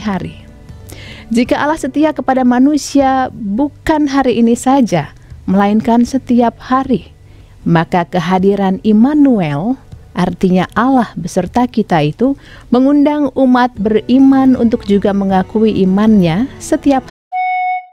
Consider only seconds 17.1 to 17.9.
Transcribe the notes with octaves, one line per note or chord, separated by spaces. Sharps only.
F#5